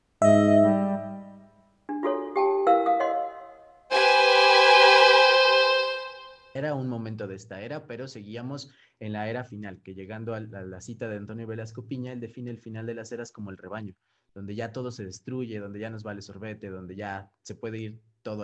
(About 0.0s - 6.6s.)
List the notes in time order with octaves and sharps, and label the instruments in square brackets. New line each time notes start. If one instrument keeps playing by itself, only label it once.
[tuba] G#2 [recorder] D#5 [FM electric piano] E5
[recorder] G3
[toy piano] D4
F4 F#4 A4 C#5
G4 G5 A5
E4 A#4 B4 F5 E6
F5 D#6
C#5 D#5 F#5 C6
[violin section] G4 B4 G#5 [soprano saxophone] C5